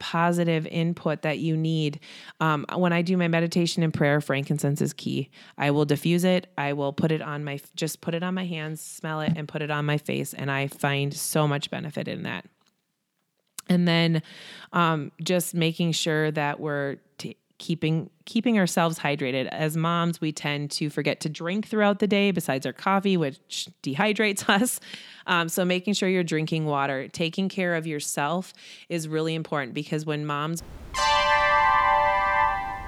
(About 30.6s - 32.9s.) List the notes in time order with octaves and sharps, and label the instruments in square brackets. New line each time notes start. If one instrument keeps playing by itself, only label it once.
[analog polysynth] D5 G5 A5 B5 C6